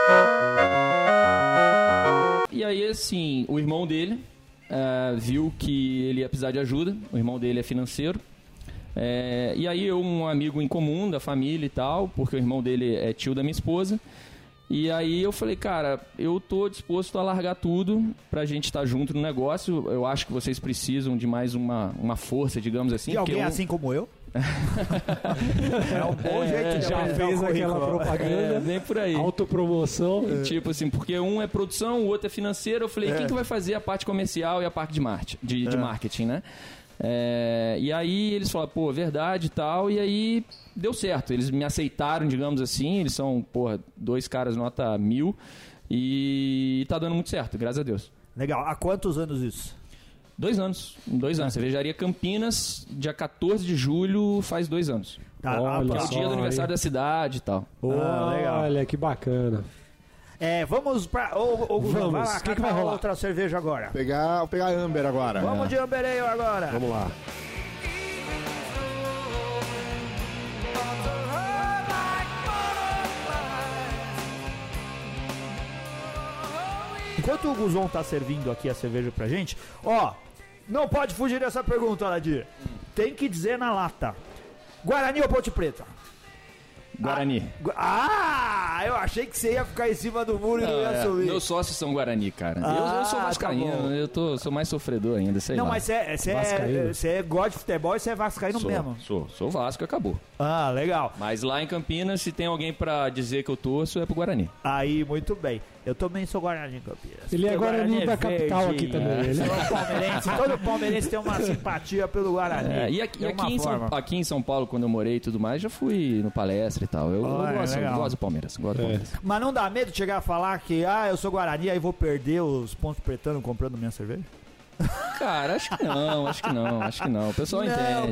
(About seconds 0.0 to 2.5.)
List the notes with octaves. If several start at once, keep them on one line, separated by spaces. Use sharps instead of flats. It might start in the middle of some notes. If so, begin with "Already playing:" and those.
Already playing: B4 D#5
F#3
A#3
B2
F#2 C#5 F5
C#3
F3
G#3 D#5 F#5
F#2
C#3
F3
G#3
F#2
C#3 F#4 A#4
F3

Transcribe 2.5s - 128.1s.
e aí assim, o irmão dele eh, viu que ele ia precisar de ajuda, o irmão dele é financeiro. É, e aí eu, um amigo em comum da família e tal, porque o irmão dele é tio da minha esposa. E aí eu falei, cara, eu tô disposto a largar tudo pra gente estar junto no negócio. Eu acho que vocês precisam de mais uma, uma força, digamos assim. De alguém eu- assim como eu? é um bom jeito de já fez aquela propaganda. É, vem por aí. Autopromoção. Tipo assim, porque um é produção, o outro é financeiro. Eu falei, quem que vai fazer a parte comercial e a parte de, de, de marketing, né? É, e aí eles falaram, pô, verdade e tal. E aí deu certo. Eles me aceitaram, digamos assim. Eles são, porra, dois caras nota mil. E tá dando muito certo, graças a Deus. Legal. Há quantos anos isso? Dois anos. Dois anos. Cervejaria Campinas, dia 14 de julho, faz dois anos. Tá, Olha Que é o dia do aniversário hein? da cidade e tal. Ah, legal. Olha que bacana. É, vamos pra. Ô, ô, Guzão, Vamos. vai lá, O que que vai rolar? outra cerveja agora. Pegar, vou pegar a Amber agora. Vamos de Ambereio agora. Vamos lá. Enquanto o Guzon tá servindo aqui a cerveja pra gente, ó, não pode fugir dessa pergunta, Aladir. Tem que dizer na lata. Guarani ou Ponte Preta? Guarani. Gu- Ah, eu achei que você ia ficar em cima do muro e não ia É, subir. meus sócios são Guarani, cara. eu, Ah, eu sou tá vascaíno, bom. eu tô, sou mais sofredor ainda, sei Não, lá. mas você é, você é, você é gosta de futebol e você é vascaíno sou, mesmo. Sou, sou Vasco, acabou. Ah, legal. Mas lá em Campinas, se tem alguém pra dizer que eu torço, é pro Guarani. Aí, muito bem. Eu também sou Guarani Campinas. Ele é Porque Guarani é da capital verde. aqui também, É. ele- palmeirense. Todo palmeirense tem uma simpatia pelo Guarani. É, e aqui, e aqui, em São, aqui em São Paulo, quando eu morei e tudo mais, já fui no palestra e tal. Eu, eu Ah, é gosto, eu gosto do Palmeiras. Gosto do É. Palmeiras. Mas não dá medo de chegar a falar que, ah, eu sou Guarani, aí vou perder os pontos pretano comprando minha cerveja? Cara, acho que não, acho que não, acho que não. O pessoal não, entende.